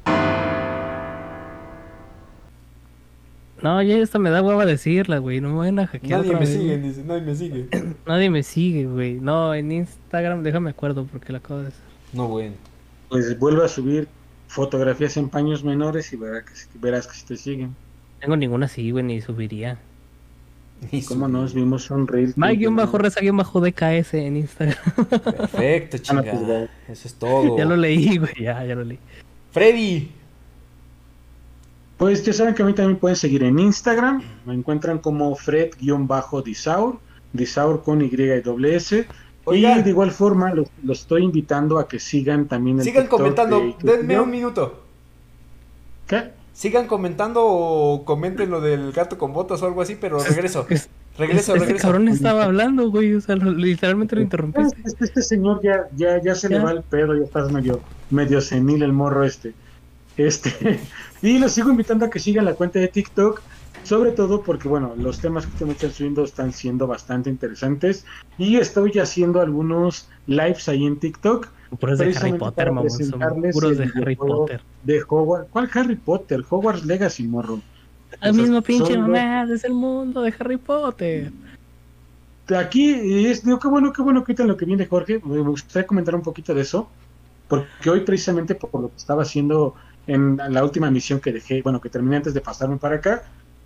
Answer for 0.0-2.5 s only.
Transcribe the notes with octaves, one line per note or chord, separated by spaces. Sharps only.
E2 G2 D#3 A3 C4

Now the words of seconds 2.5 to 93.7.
No, ya esta me da hueva decirla, güey. No me vayan a hackear Nadie otra me vez, sigue, güey. dice, nadie me sigue. Nadie me sigue, güey. No, en Instagram, déjame acuerdo porque la acabo de hacer. No, bueno. Pues vuelve a subir fotografías en paños menores y verás que, si- verás que si te siguen. Tengo ninguna así, güey, ni subiría. Ni ¿Cómo subí. nos vimos sonreír? Mike-reza-DKS en Instagram. Perfecto, Ah, pues, chingada. Eso es todo. ya lo leí, güey. Ya, ya lo leí. Freddy. Pues ya saben que a mí también pueden seguir en Instagram. Me encuentran como Fred-Disaur. Disaur con Y y doble S. Oigan. Y de igual forma los, los estoy invitando a que sigan también el Sigan TikTok comentando, de- denme un minuto. ¿Qué? Sigan comentando o comenten lo del gato con botas o algo así, pero regreso. Es- Regreso, este regreso. cabrón estaba hablando, güey. O sea, lo- literalmente lo Este, interrumpiste. este, este señor ya, ya, ya se le va el pedo, ya estás medio, medio senil el morro este. Este, y los sigo invitando a que sigan la cuenta de TikTok, sobre todo porque, bueno, los temas que me están subiendo están siendo bastante interesantes. Y estoy haciendo algunos lives ahí en TikTok Puros de Harry Potter, mamón. Puros de Harry Potter. de Hogwarts. ¿Cuál Harry Potter? Hogwarts Legacy, morro. La misma pinche mamá, es el mundo de Harry Potter. Aquí es, digo, qué bueno, qué bueno que ahorita lo que viene Jorge. Me gustaría comentar un poquito de eso, porque hoy precisamente por lo que estaba haciendo en la última misión que dejé, bueno, que terminé antes de pasarme para acá,